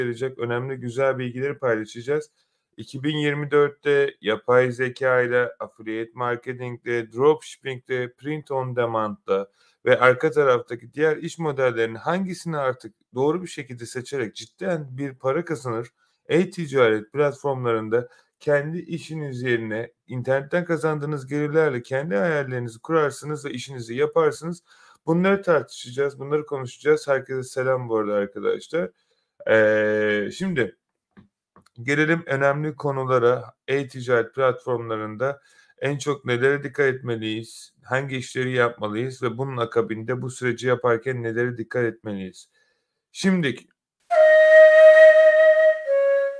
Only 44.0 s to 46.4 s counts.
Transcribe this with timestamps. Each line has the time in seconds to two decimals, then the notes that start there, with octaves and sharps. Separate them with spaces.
44.11 F5
44.15 D#5
45.86 C#5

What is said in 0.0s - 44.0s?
yarayacak önemli güzel bilgileri paylaşacağız. 2024'te yapay zeka ile affiliate marketing'de, dropshipping'de, print on demand'da ve arka taraftaki diğer iş modellerinin hangisini artık doğru bir şekilde seçerek cidden bir para kazanır, e-ticaret platformlarında kendi işiniz yerine internetten kazandığınız gelirlerle kendi hayallerinizi kurarsınız ve işinizi yaparsınız. Bunları tartışacağız, bunları konuşacağız. Herkese selam bu arada arkadaşlar. Ee, şimdi gelelim önemli konulara. E-ticaret platformlarında en çok nelere dikkat etmeliyiz? Hangi işleri yapmalıyız ve bunun akabinde bu süreci yaparken nelere dikkat etmeliyiz? Şimdi